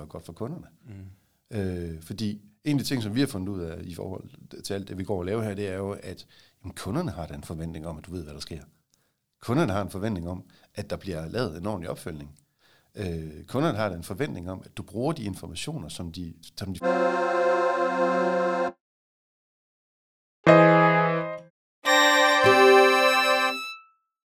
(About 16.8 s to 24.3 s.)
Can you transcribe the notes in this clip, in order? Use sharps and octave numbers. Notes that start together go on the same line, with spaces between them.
F#3 C4 F4 C5
E3 G#4 C5 D#5
D4 C5 D5 G5 A#6
C4 G4 E6